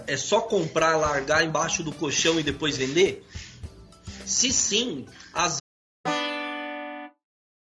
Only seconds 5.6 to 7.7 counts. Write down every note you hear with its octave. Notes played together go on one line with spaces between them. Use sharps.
B3 D4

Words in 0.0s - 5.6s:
É só comprar, largar embaixo do colchão e depois vender? Se sim, às